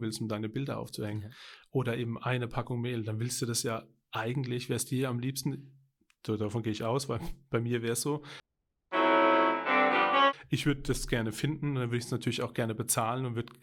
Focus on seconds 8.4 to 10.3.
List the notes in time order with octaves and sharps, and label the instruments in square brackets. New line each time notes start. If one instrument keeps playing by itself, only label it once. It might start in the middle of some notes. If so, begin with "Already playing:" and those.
[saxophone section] F2 F#3 A3 C#4 E4
G2 D3 C4
D3 F3 G3 B3 D4 G4
C#4